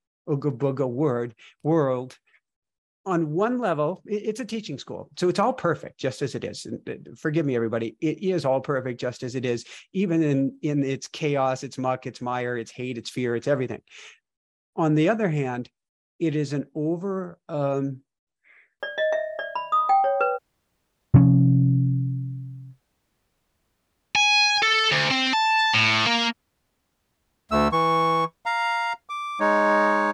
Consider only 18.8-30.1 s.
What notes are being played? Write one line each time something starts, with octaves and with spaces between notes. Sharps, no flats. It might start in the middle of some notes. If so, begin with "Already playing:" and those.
D5
D#5
E5
D5
B5
D#6
G5
C#5
B4
C3 F3 C#4
G#5
A4
D2
C4
A5
A2
A#3
D2 A3 E6
E3 C#6
F5 A#5
D6
G#3 D#4 C#5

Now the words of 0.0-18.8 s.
ooga booga word world on one level, it's a teaching school. So it's all perfect, just as it is. And uh, forgive me, everybody. It is all perfect, just as it is, even in, in its chaos, its muck, its mire, its hate, its fear, its everything. On the other hand, it is an over, um,